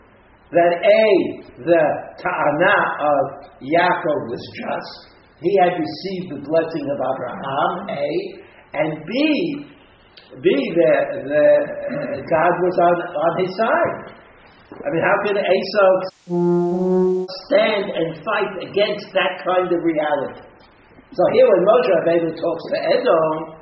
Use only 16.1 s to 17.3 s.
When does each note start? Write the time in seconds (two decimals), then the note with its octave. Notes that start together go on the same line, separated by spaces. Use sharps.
16.29 F3
16.71 F#3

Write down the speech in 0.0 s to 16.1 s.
that A, the ta'ana of Yaakov was just. He had received the blessing of Abraham, A, and B, B, the, the, God was on, on his side. I mean, how could Esau